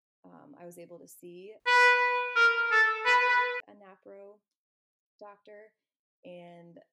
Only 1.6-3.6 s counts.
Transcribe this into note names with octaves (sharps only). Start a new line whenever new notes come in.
B4
A#4
A4
B4
B4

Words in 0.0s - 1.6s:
um, I was able to see